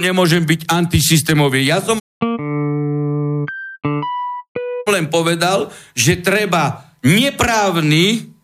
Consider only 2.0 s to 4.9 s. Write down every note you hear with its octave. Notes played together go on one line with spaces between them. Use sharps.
A#3
D3
G6
D3
B5
B4